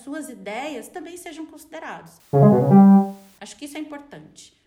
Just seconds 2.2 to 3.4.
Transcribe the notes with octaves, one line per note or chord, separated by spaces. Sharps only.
C#3
G#3
B2
C#3
G3